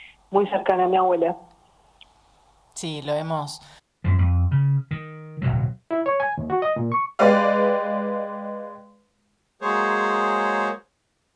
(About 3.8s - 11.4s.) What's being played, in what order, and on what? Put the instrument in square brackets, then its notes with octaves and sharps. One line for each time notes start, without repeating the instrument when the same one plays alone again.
[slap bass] F#2 F3
F2
C#3
D#3
D1 B1 B2 F#3
[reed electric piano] E4
C#5
G#5
D#2
F#4
D#5
A#2
C#6
[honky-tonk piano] G#3 G4 B4 D5 F5
[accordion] F#3 G#3 A#3 G#4 C5 C#5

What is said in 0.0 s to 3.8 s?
muy cercana a mi abuela. Sí, lo hemos,